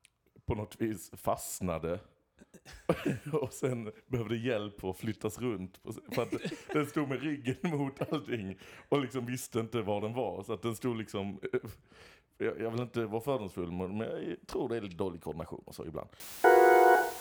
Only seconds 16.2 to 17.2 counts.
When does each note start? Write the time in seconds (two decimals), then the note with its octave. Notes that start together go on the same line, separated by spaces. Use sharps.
16.44 F4 F#4 G#4 A#4 B4 F#5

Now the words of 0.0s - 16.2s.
på något vis fastnade. och sen behövde hjälp att flyttas runt. För att den stod med ryggen mot allting och liksom visste inte var den var. Så att den stod liksom... Jag, jag vill inte vara fördomsfull men jag tror det är lite dålig koordination och så ibland.